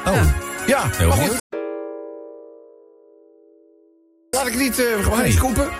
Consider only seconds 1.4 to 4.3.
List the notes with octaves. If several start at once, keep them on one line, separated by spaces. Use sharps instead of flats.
E4 G4 G#4 A#4 C5 D5